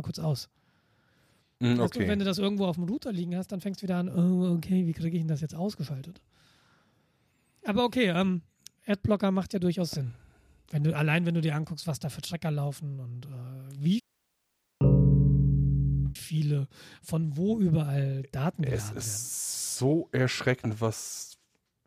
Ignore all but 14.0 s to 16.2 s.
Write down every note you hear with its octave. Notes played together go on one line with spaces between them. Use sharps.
B1 C#3